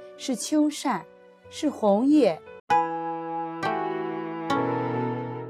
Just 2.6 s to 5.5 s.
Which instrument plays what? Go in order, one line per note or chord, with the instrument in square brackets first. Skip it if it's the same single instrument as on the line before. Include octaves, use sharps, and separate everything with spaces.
[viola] E3 [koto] B4 [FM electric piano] G#5
[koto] A3 G4 [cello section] F#4
[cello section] B2 A4 A#4 [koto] C#4